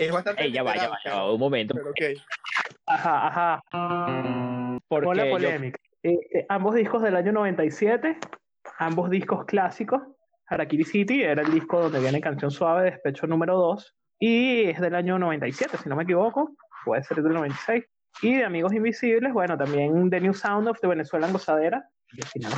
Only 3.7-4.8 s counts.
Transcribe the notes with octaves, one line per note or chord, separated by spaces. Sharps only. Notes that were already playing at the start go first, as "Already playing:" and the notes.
F3
F3
C3
B2